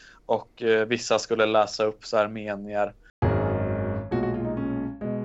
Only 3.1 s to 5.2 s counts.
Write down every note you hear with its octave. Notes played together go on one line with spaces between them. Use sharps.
G#1 F#2 D#3 G#3 G#4
B1 A#2 G#3 F#4
F#4
F4
D#4
C#4
B2 G#3